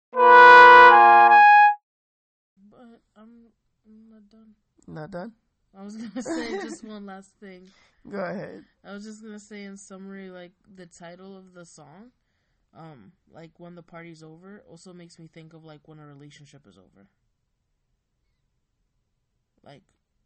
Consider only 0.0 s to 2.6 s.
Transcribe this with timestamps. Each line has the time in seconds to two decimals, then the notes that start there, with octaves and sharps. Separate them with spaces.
0.16 A#3 F4 B4
0.91 G#5
1.30 G#5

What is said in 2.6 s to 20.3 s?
But I'm, I'm not done. Not done? I was gonna say just one last thing. Go ahead. I was just gonna say in summary, like the title of the song, um, like when the party's over, also makes me think of like when a relationship is over. Like,